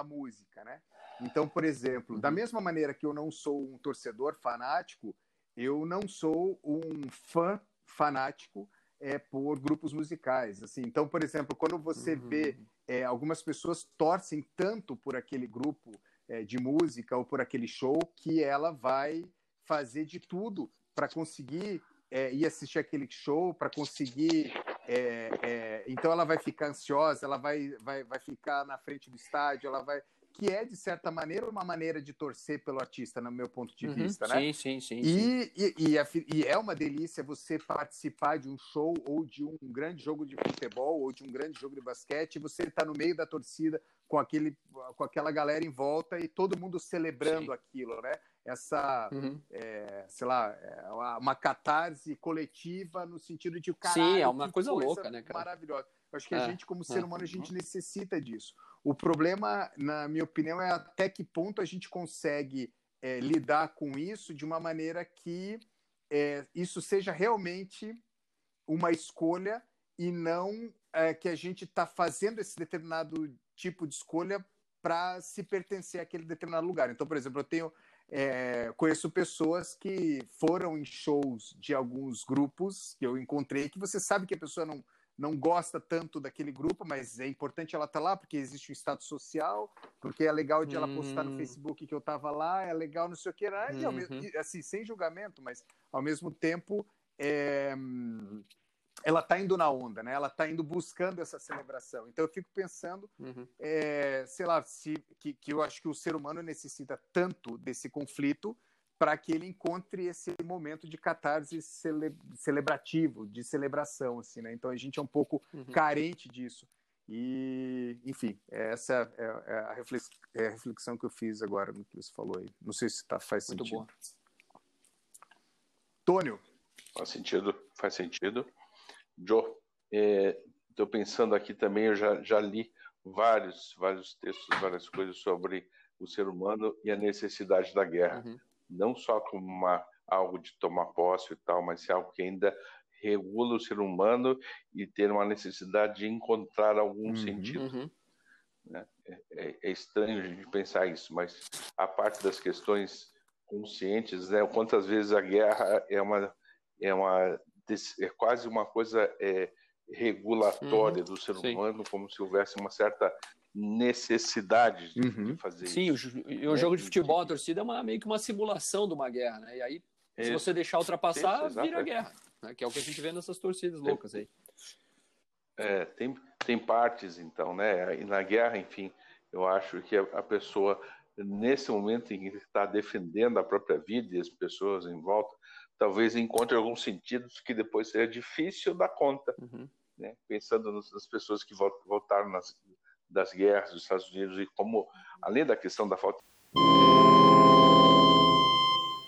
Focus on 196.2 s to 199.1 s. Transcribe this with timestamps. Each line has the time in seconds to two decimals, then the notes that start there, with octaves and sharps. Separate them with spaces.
196.56 C#2 C3 E3 C6